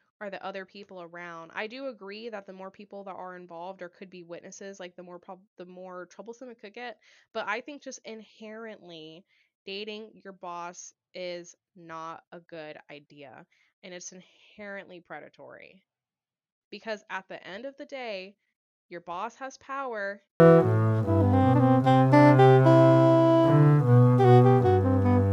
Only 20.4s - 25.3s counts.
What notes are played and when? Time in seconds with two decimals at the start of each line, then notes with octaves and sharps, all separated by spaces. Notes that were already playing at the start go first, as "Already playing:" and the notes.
Already playing: E3 F#4
20.66 A2
21.06 G2 E4
21.22 B3
21.33 C4
21.46 B2
21.55 D4
21.59 C4
21.85 C3 C4
22.13 D4
22.39 G4
22.66 E4
23.45 D3
23.85 B2
24.19 G4
24.25 B2 F#4
24.45 G4
24.64 G2 F#4
24.84 C4
25.04 B3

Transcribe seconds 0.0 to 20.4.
or the other people around. I do agree that the more people that are involved or could be witnesses, like the more prob- the more troublesome it could get. But I think just inherently dating your boss is not a good idea and it's inherently predatory. Because at the end of the day, your boss has power